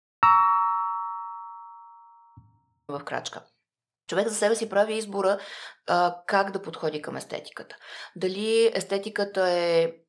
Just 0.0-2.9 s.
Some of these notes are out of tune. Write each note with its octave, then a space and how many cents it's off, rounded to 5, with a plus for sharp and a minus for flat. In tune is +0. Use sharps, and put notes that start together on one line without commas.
A#5 +0 C#6 +35 E6 +0